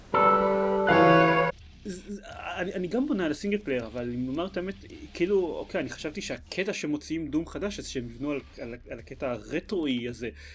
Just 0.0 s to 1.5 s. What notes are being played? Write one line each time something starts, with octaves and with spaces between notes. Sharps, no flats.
G3 A4 B4
E3 B4 C#5 F5 F#6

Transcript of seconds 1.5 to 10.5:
זה- זה- אני, אני גם בונה על ה single player אבל אם לומר את האמת כאילו אוקיי אני חשבתי שהקטע שמוציאים דום חדש אז שהם יבנו על, על, על הקטע הרטרואי הזה